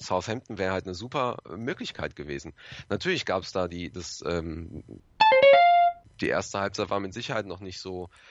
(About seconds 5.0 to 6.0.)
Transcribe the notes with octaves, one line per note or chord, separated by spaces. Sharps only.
A5
C5
C#5
F5